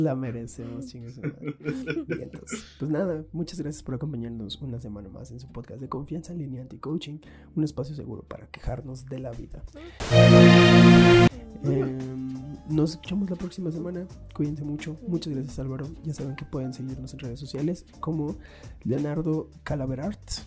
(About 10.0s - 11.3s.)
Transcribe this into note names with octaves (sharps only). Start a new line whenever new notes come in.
A#2 F3 D#5
F4
A#2 F3 F4
F4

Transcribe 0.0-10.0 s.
La merecemos, chingue su madre. Vientos. Pues nada, muchas gracias por acompañarnos una semana más en su podcast de confianza en línea anti-coaching, un espacio seguro para quejarnos de la vida.